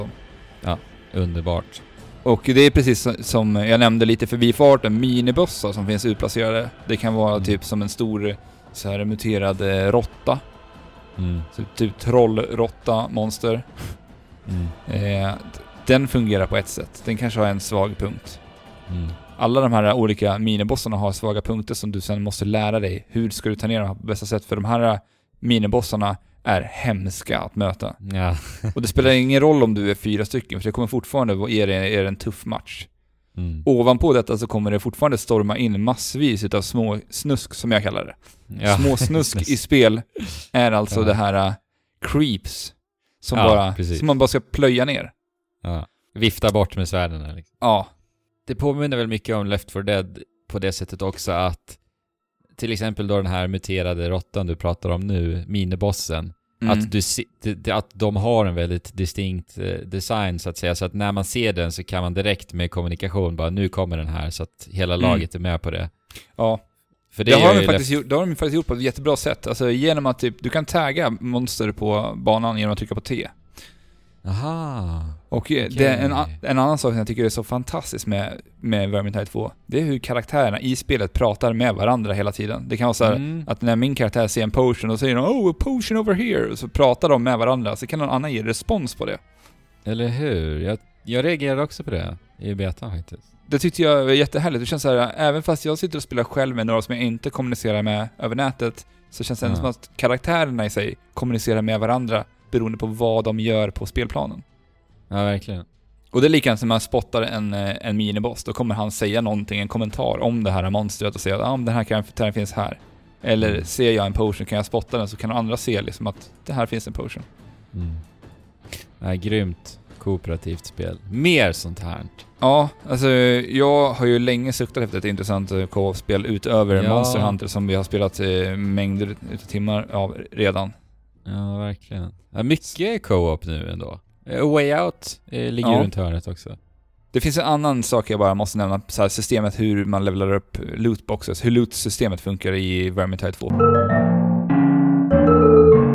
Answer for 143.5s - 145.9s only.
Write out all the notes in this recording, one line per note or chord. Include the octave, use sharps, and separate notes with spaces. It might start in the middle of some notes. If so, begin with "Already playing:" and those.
Already playing: G2 D3 G3 A#3
A#4
D5
A2 F3 A#3 E5
D3 F3 C#4
E2 E3 A#3 D4 C#5
A#4
A4
A4
C#3 G3 A#3 G4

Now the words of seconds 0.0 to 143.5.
dem. Underbart. Och det är precis som jag nämnde lite förbifarten, minibossar som finns utplacerade. Det kan vara Mm. typ som en stor så här muterad råtta. Mm. Så typ trollråtta, monster. Mm. Eh, den fungerar på ett sätt. Den kanske har en svag punkt. Mm. Alla de här olika minibossarna har svaga punkter som du sen måste lära dig. Hur ska du ta ner dem på bästa sätt? För de här minibossarna är hemska att möta. Ja. Och det spelar ingen roll om du är fyra stycken, för det kommer fortfarande ge dig en tuff match. Mm. Ovanpå detta så kommer det fortfarande storma in massvis utav små snusk, som jag kallar det. Ja. Små snusk i spel är alltså Ja. det här uh, creeps. Som, Ja, bara, precis. som man bara ska plöja ner. ja. Vifta bort med svärden liksom. Ja. Det påminner väl mycket om Left 4 Dead på det sättet också att till exempel då den här muterade råttan du pratar om nu, minibossen, Mm. Att, du, att de har en väldigt distinkt eh, design så att säga, så att när man ser den så kan man direkt med kommunikation bara nu kommer den här så att hela Mm. laget är med på det. Ja, För det, det, har de faktiskt gjort, det har de faktiskt gjort på ett jättebra sätt. Alltså genom att typ, du kan tagga monster på banan genom att trycka på T. Aha. Och eh, Okej. det, en, en annan sak som jag tycker är så fantastiskt med, med Vermintide 2, det är hur karaktärerna i spelet pratar med varandra hela tiden. Det kan vara så här, Mm. att när min karaktär ser en potion, och säger de oh, a potion over here, och så pratar de med varandra, så kan någon annan ge respons på det. Eller hur? Jag, jag reagerade också på det i betan faktiskt. Det tyckte jag var jättehärligt. Det känns så här, även fast jag sitter och spelar själv med några som jag inte kommunicerar med över nätet, så känns det ändå Ja. som att karaktärerna i sig kommunicerar med varandra beroende på vad de gör på spelplanen. Ja, verkligen. Och det är likadant som man spottar en, eh, en miniboss, då kommer han säga någonting, en kommentar om det här monstret och säga att ah, den här karaktären finns här. Eller Mm. ser jag en potion, kan jag spotta den så kan andra se liksom att det här finns en potion. Mm. Ja, grymt kooperativt spel. Mer sånt här. Ja, alltså jag har ju länge suktat efter ett intressant eh, co-op-spel utöver Ja. Monster Hunter som vi har spelat eh, mängder utav timmar av redan. Ja, verkligen. Ja, mycket co-op nu ändå. Eh, A Way Out eh, ligger Ja. runt hörnet också. Det finns en annan sak jag bara måste nämna, så här, systemet hur man levlar upp lootboxes, hur loot-systemet funkar i Vermintide 2.